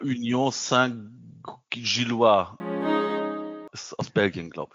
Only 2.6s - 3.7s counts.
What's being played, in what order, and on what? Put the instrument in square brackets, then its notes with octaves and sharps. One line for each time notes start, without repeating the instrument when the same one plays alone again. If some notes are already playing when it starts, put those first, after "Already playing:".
Already playing: [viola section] F3 G#3 C#4
D#4 G#4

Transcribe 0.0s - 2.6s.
Union Saint-Gillois